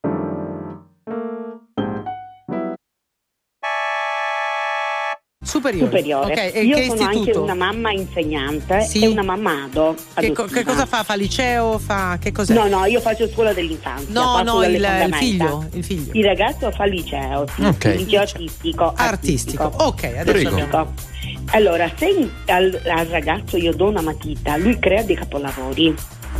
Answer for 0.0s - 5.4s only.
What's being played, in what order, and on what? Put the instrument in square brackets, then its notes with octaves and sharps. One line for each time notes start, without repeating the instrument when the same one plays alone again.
[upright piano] F#2 D#3 F3 G3 A3 D4
A3 A#3
A#1 G#2 C4 G4 G7
F#5
F#3 G3 B3 E4
[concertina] D5 E5 G#5 A5 C#6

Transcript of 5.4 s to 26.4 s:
Superiori. Superiore. Ok, e Io che sono anche istituto? una mamma insegnante Sì. e una mamma ado. Che, co- che cosa fa? Fa liceo? Fa che cos'è? No, no, io faccio scuola dell'infanzia. No, no, il- il figlio, il figlio. Il ragazzo fa liceo, sì, Ok. il liceo artistico. Artistico. Ok, adesso Prego. abbiamo- Allora, se al, al ragazzo io do una matita, lui crea dei capolavori,